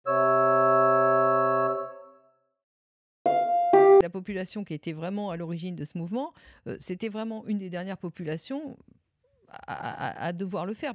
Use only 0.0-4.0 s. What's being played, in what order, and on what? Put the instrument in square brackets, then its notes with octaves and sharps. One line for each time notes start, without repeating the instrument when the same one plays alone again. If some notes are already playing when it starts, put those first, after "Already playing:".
[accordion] C3 C#5 E6
[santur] F5
G4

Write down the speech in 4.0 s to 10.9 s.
la population qui était vraiment à l'origine de ce mouvement, c'était vraiment une des dernières populations à, devoir le faire,